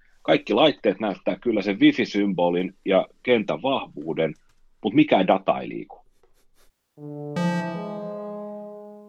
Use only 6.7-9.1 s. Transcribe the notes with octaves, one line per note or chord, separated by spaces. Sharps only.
D3
E3 F3
G#3